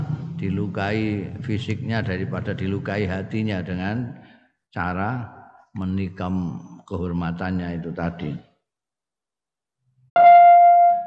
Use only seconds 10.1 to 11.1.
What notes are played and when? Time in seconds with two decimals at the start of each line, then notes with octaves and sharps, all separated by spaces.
10.16 F5